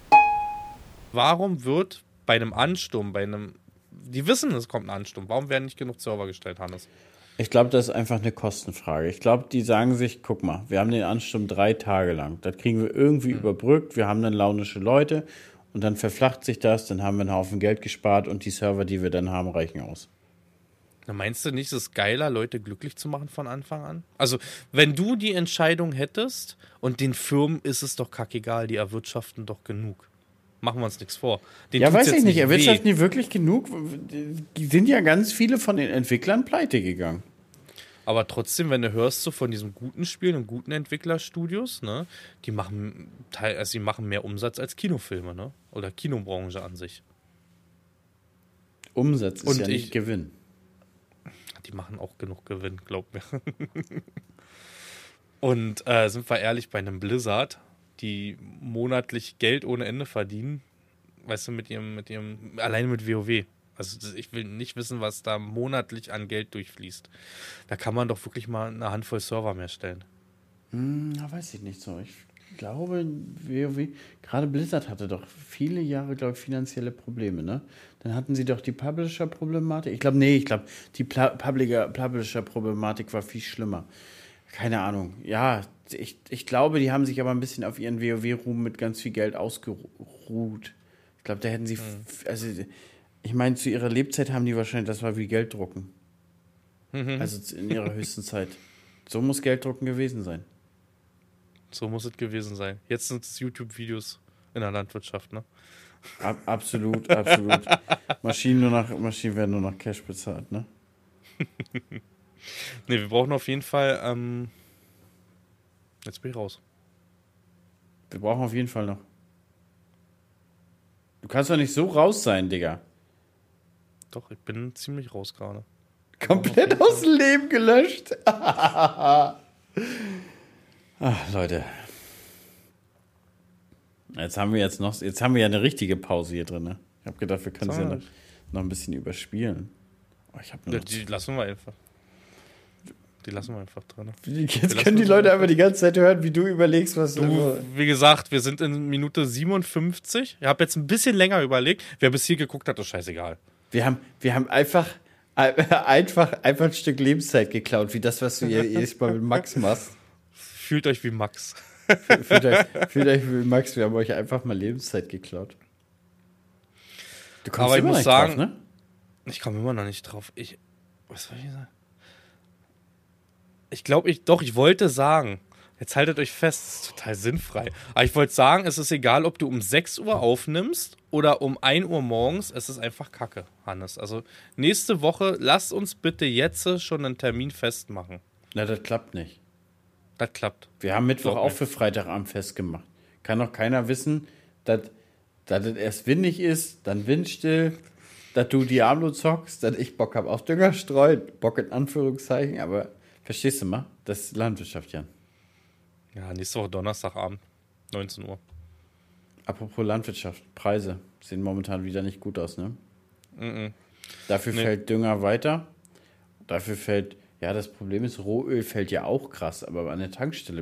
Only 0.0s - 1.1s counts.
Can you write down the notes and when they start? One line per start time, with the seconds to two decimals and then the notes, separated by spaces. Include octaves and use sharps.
0.12 G#5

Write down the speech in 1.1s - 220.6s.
Warum wird bei einem Ansturm, bei einem. Die wissen, es kommt ein Ansturm. Warum werden nicht genug Server gestellt, Hannes? Ich glaube, das ist einfach eine Kostenfrage. Ich glaube, die sagen sich, guck mal, wir haben den Ansturm drei Tage lang. Das kriegen wir irgendwie mhm. überbrückt. Wir haben dann launische Leute und dann verflacht sich das, dann haben wir einen Haufen Geld gespart und die Server, die wir dann haben, reichen aus. Na, meinst du nicht, es ist geiler, Leute glücklich zu machen von Anfang an? Also, wenn du die Entscheidung hättest und den Firmen ist es doch kackegal, die erwirtschaften doch genug. Machen wir uns nichts vor. Den ja, weiß ich nicht. Erwirtschaften die wirklich genug? Sind ja ganz viele von den Entwicklern pleite gegangen. Aber trotzdem, wenn du hörst so von diesen guten Spielen und guten Entwicklerstudios, ne, die machen also die machen mehr Umsatz als Kinofilme, ne? Oder Kinobranche an sich. Umsatz ist und ja nicht ich, Gewinn. Die machen auch genug Gewinn, glaub mir. und äh, sind wir ehrlich, bei einem Blizzard die monatlich Geld ohne Ende verdienen, weißt du, mit ihrem, mit ihrem, alleine mit WoW. Also ich will nicht wissen, was da monatlich an Geld durchfließt. Da kann man doch wirklich mal eine Handvoll Server mehr stellen. Hm, weiß ich nicht so. Ich glaube, WoW, gerade Blizzard hatte doch viele Jahre, glaube ich, finanzielle Probleme, ne? Dann hatten sie doch die Publisher-Problematik. Ich glaube, nee, ich glaube, die Publisher-Problematik war viel schlimmer. Keine Ahnung. Ja, ich, ich glaube, die haben sich aber ein bisschen auf ihren WoW-Ruhm mit ganz viel Geld ausgeruht. Ich glaube, da hätten sie. Mhm. Also, ich meine, zu ihrer Lebzeit haben die wahrscheinlich, das war wie Gelddrucken. Mhm. Also in ihrer höchsten Zeit. So muss Gelddrucken gewesen sein. So muss es gewesen sein. Jetzt sind es YouTube-Videos in der Landwirtschaft, ne? Ab, absolut, absolut. Maschinen, nur nach, Maschinen werden nur nach Cash bezahlt, ne? ne, wir brauchen auf jeden Fall. Ähm Jetzt bin ich raus. Wir brauchen auf jeden Fall noch. Du kannst doch nicht so raus sein, Digga. Doch, ich bin ziemlich raus gerade. Komplett aus dem Leben gelöscht. Ach, Leute. Jetzt haben wir jetzt noch, jetzt haben wir ja eine richtige Pause hier drin. Ne? Ich habe gedacht, wir können es ja noch, noch, ein bisschen überspielen. Oh, ich ja, die lassen wir einfach. Die lassen wir einfach drin. Jetzt können die Leute einfach die ganze Zeit hören, wie du überlegst, was du. Wie gesagt, wir sind in Minute 57. Ich habe jetzt ein bisschen länger überlegt. Wer bis hier geguckt hat, ist scheißegal. Wir haben, wir haben einfach, einfach, einfach ein Stück Lebenszeit geklaut, wie das, was du jedes Mal mit Max machst. Fühlt euch wie Max. fühlt, euch, fühlt euch wie Max, wir haben euch einfach mal Lebenszeit geklaut. Du kommst Aber ich muss sagen, drauf, ne? ich komme immer noch nicht drauf. Ich, was soll ich sagen? Ich glaube, ich, doch, ich wollte sagen, jetzt haltet euch fest, das ist total sinnfrei. Aber ich wollte sagen, es ist egal, ob du um 6 Uhr aufnimmst oder um 1 Uhr morgens, es ist einfach Kacke, Hannes. Also nächste Woche, lasst uns bitte jetzt schon einen Termin festmachen. Na, das klappt nicht. Das klappt. Wir haben Mittwoch auch für Freitagabend festgemacht. Kann doch keiner wissen, dass es erst windig ist, dann windstill, dass du Diablo zockst, dass ich Bock habe auf Dünger streuen. Bock in Anführungszeichen, aber Verstehst du mal? Das ist Landwirtschaft, Jan. Ja, nächste Woche Donnerstagabend, 19 Uhr. Apropos Landwirtschaft, Preise sehen momentan wieder nicht gut aus, ne? Mm -mm. Dafür nee. fällt Dünger weiter. Dafür fällt, ja, das Problem ist, Rohöl fällt ja auch krass, aber an der Tankstelle